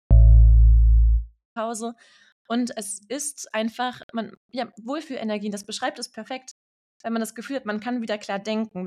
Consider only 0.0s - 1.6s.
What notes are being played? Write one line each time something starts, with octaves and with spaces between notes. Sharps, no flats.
A1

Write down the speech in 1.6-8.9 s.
Hause. Und es ist einfach, man, ja, Wohlfühlenergien, das beschreibt es perfekt. Wenn man das Gefühl hat, man kann wieder klar denken.